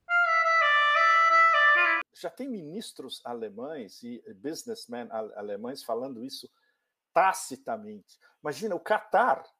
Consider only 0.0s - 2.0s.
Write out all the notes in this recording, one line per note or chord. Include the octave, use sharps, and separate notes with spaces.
F5
E5
E5
D5
E5
E5
D5
F4
E4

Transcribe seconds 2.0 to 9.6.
Já tem ministros alemães e businessmen alemães falando isso tacitamente. Imagina, o Qatar,